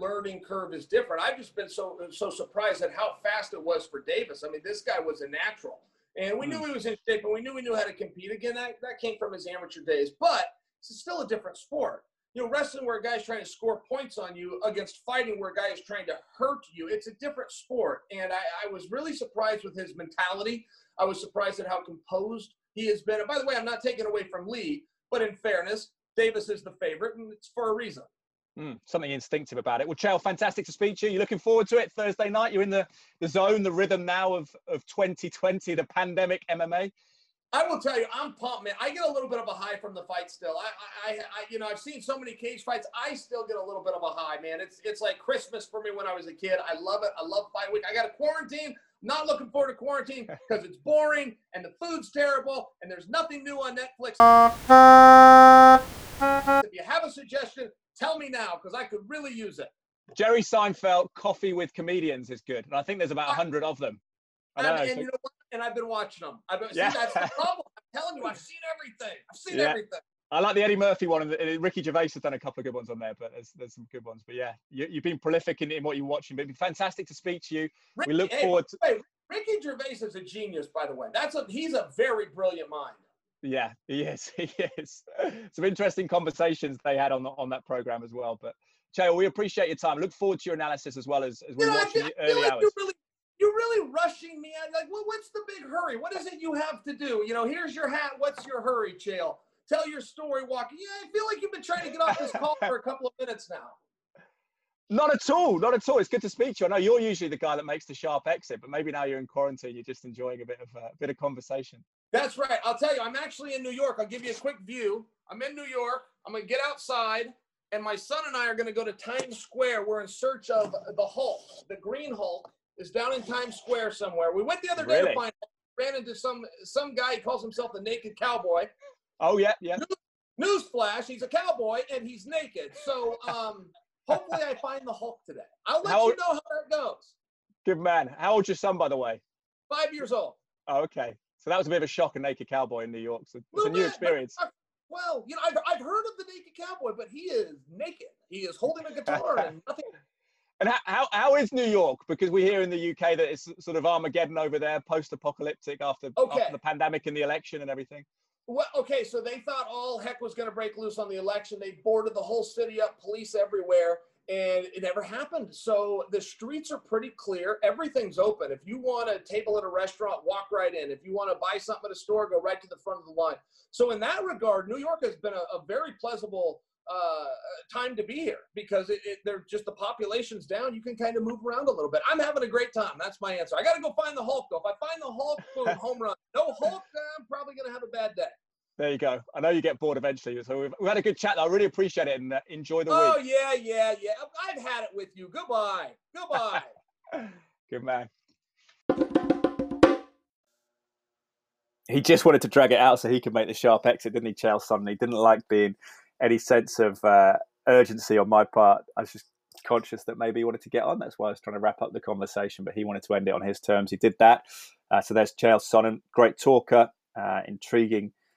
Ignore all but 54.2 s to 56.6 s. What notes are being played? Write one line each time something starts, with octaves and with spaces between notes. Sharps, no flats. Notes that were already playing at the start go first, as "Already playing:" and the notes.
Already playing: A#3
C4
C#4
C#4